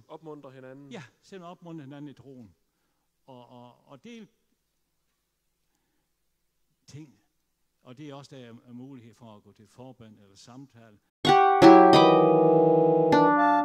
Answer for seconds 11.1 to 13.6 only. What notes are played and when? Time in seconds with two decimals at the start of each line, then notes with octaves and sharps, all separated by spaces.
11.25 G4 F#5 C#6
11.62 F#3 E4 G4
11.93 D#3 E3 D#5 B5 D6
13.12 D4
13.38 F5 A5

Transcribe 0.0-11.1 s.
Opmuntre hinanden. Ja, simpelthen opmuntre hinanden i troen. Og, og, og del ting. Og det er også der er mulighed for at gå til forbøn eller samtale.